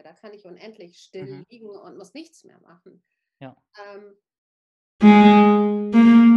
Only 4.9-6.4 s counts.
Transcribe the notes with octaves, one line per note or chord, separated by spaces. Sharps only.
G#3
A#3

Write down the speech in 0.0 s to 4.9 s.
Da kann ich unendlich still mhm. liegen und muss nichts mehr machen. Ja. Ähm,